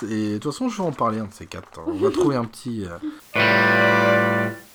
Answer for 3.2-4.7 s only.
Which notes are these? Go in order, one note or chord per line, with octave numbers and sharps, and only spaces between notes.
A2 G3 F4 B4 D5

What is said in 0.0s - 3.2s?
Et de toute façon, je vais en parler un de ces quatre. On va trouver un petit, euh,